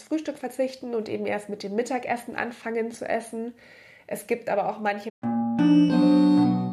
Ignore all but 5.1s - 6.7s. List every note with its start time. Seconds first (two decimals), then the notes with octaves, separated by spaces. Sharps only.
5.23 A#2
5.59 F3 D4 D#4
5.90 F#3 B3 D4 C5 D#5
6.37 B2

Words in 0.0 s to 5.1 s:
Frühstück verzichten und eben erst mit dem Mittagessen anfangen zu essen. Es gibt aber auch manche